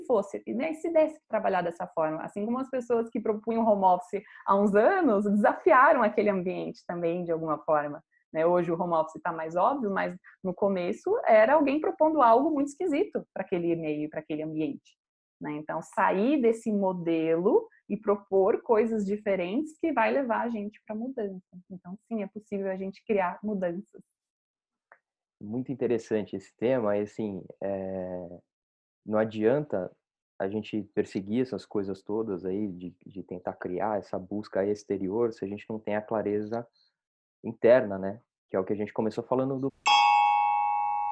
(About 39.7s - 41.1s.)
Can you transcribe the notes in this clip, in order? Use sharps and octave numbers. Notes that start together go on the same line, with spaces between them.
G#5 A#5 C#6 C#7 E7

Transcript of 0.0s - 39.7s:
fosse, né, e se desse trabalhar dessa forma? Assim como as pessoas que propunham home office há uns anos desafiaram aquele ambiente também de alguma forma. Né? Hoje o home office está mais óbvio, mas no começo era alguém propondo algo muito esquisito para aquele meio, para aquele ambiente. Né? Então, sair desse modelo e propor coisas diferentes que vai levar a gente para mudança. Então, sim, é possível a gente criar mudanças. Muito interessante esse tema, assim, é não adianta a gente perseguir essas coisas todas aí, de, de tentar criar essa busca exterior, se a gente não tem a clareza interna, né? Que é o que a gente começou falando do